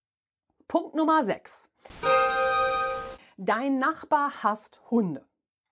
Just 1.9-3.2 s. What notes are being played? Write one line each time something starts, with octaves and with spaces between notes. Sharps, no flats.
A#4 C5 G5 D#6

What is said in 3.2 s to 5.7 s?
Dein Nachbar hasst Hunde.